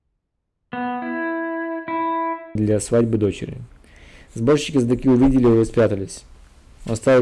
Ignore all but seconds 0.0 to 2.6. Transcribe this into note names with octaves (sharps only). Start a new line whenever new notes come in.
B3
E4
E4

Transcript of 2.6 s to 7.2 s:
для свадьбы дочери. Сборщики Здаки увидели его и спрятались. Он стал